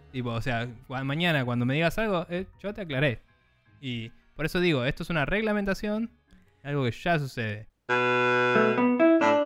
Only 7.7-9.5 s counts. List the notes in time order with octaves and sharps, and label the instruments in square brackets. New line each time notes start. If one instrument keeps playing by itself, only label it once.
[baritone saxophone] B2
[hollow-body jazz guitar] A3
B3
E4
[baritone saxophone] A2 [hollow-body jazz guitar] D4